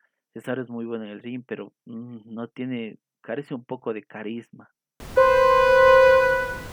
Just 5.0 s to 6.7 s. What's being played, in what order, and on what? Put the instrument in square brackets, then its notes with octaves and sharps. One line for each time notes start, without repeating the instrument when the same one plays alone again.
[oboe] B4 [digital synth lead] C5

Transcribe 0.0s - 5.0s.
Cesaro es muy bueno en el ring, pero mm, no tiene, carece un poco de carisma,